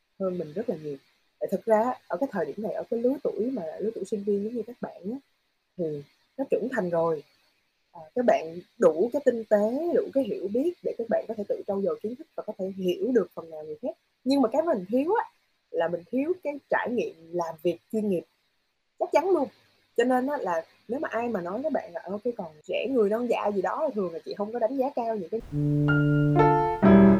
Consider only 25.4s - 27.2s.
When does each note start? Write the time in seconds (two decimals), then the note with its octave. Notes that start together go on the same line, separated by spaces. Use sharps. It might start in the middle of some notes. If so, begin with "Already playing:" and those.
25.53 D3
25.88 F6
26.36 F4 A4
26.83 E1 F#2 G3 E4